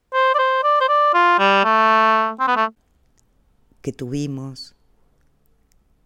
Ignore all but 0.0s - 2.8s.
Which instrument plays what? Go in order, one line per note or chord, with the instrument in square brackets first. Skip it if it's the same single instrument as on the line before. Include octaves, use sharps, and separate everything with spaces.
[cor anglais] C5
D5
C5
D5
C5
D5
F4
G3
A3
C4
B3
A3